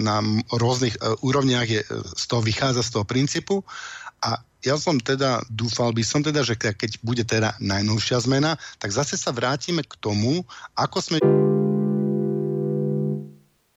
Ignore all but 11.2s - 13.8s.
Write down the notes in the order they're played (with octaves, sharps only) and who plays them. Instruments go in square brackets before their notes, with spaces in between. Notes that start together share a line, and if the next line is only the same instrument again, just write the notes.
[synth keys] D3 G#3 F4 G4 B4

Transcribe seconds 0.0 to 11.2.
na rôznych uh, úrovniach je, z toho vychádza z toho princípu. A ja som teda, dúfal by som teda, že keď bude teda najnovšia zmena, tak zase sa vrátime k tomu, ako sme